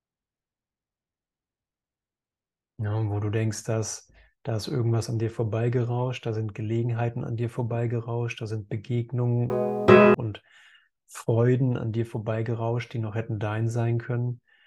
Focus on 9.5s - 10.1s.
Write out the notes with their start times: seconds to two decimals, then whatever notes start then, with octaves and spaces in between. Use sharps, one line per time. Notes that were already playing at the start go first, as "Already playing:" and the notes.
Already playing: B2 G#3 B3
9.88 B2 G#3 B3 E5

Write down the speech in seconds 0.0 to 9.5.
Ja, wo du denkst, dass da ist irgendwas an dir vorbeigerauscht, da sind Gelegenheiten an dir vorbeigerauscht, da sind Begegnungen